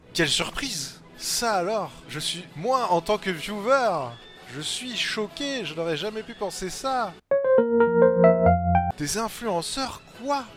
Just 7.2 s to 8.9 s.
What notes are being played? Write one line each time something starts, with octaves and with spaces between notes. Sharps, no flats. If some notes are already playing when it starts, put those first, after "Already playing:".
C#5
C5
A#3 A#4
A#4
F3
C5
F3
E5
F2 F5
G5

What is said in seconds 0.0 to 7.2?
Quelle surprise Ça alors Je suis... Moi, en tant que viewer, je suis choqué, je n'aurais jamais pu penser ça.